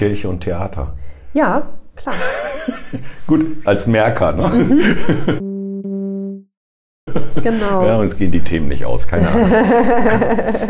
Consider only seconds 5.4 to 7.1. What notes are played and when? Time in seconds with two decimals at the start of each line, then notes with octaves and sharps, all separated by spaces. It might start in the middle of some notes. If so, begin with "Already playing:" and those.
Already playing: G3
5.84 G3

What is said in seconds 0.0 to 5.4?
Kirche und Theater. Ja, klar. Gut, als Merker, ne?